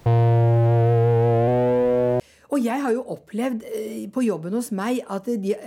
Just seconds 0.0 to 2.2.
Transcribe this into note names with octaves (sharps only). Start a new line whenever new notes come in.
A#2
B2